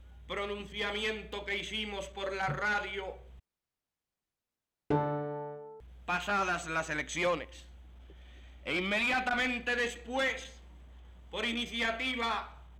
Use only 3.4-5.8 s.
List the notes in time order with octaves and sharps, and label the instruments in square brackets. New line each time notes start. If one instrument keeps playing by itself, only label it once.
[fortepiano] D3 [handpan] A4